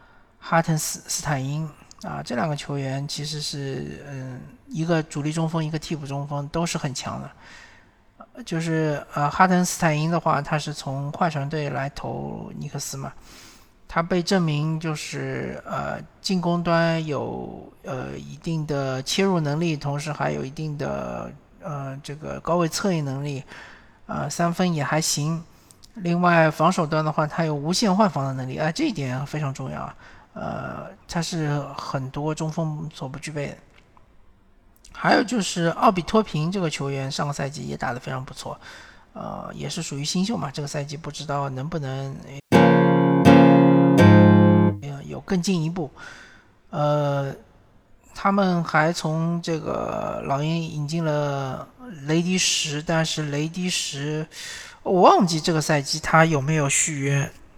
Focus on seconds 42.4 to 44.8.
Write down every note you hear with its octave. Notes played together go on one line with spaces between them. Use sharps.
C#3 F3 A#3 C#4
C#3 F3 A#3 C#4
G#2 F3 G#3